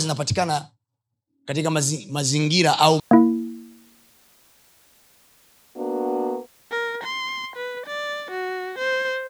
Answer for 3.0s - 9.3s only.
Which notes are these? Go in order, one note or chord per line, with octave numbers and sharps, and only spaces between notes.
A#3 E4
A#3 B3 D4 F#4
A#4
C6
B4
D5
F#4
C5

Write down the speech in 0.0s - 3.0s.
zinapatikana katika mazi, mazingira au